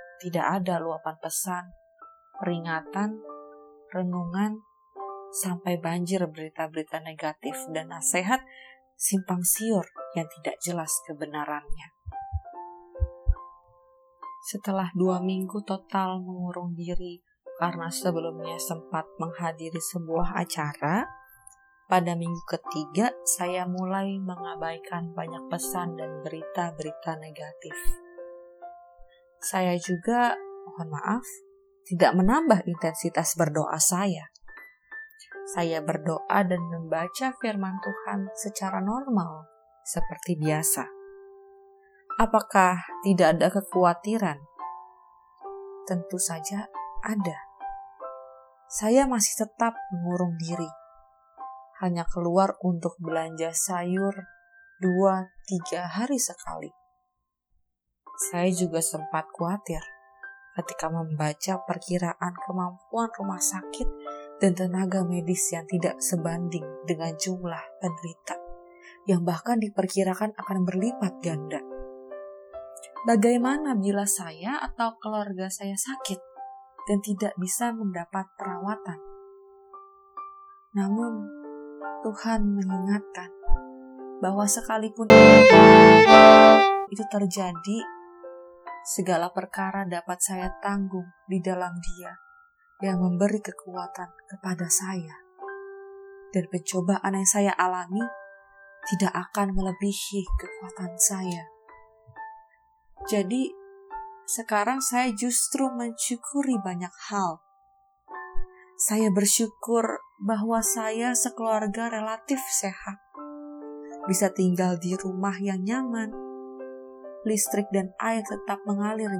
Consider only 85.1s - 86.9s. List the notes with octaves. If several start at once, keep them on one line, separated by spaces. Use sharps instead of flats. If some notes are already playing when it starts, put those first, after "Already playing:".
Already playing: G2 D3 A3 C5
A2 E3 G3 A4
A3 D4 G4 C5 E5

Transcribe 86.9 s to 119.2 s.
itu terjadi Segala perkara dapat saya tanggung di dalam Dia yang memberi kekuatan kepada saya. Dan pencobaan yang saya alami tidak akan melebihi kekuatan saya. Jadi, sekarang saya justru mensyukuri banyak hal. Saya bersyukur bahwa saya sekeluarga relatif sehat, bisa tinggal di rumah yang nyaman, listrik dan air tetap mengalir